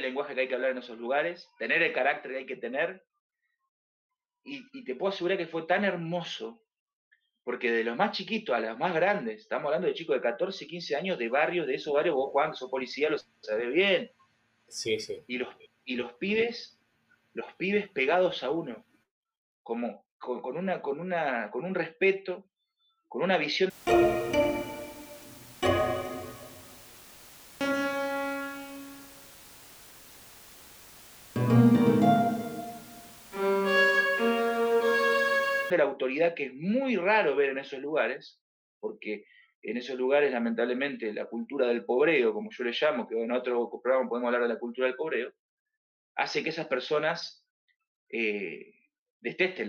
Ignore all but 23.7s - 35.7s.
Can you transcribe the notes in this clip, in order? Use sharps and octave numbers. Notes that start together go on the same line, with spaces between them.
F4 A#4 D#5 D#6
D4
F#4 C#5 D#5 C6
C#4
B2
A#3
D#3
A3
F5
G3
C#5
A#3
C#5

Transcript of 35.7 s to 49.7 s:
de la autoridad que es muy raro ver en esos lugares, porque en esos lugares, lamentablemente, la cultura del pobreo, como yo le llamo, que en otro programa podemos hablar de la cultura del pobreo, hace que esas personas eh, detesten